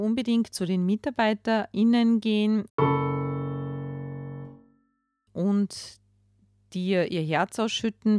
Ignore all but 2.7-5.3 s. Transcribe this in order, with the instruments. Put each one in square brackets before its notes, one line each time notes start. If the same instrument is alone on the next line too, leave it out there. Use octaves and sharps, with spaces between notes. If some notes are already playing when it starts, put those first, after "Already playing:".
[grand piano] F#1 A4 B5 C#6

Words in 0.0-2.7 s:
unbedingt zu den MitarbeiterInnen gehen